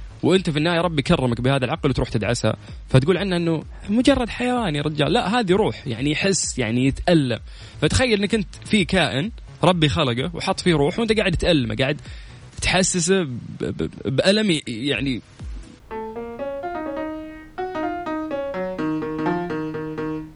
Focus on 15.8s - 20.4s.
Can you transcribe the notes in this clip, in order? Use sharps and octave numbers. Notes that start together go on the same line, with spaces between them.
A3
A#3
C#4
F4
D#4
C#4
D#4
F#4
D#4
F4
D#4
C#4
F#3
D#3
D#3
D#3
F3
D#3
D#3
D#3